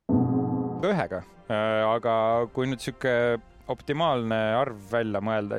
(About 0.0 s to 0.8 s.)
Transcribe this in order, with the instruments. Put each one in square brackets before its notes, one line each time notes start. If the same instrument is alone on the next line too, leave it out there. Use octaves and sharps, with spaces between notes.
[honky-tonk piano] F2 G#2 B2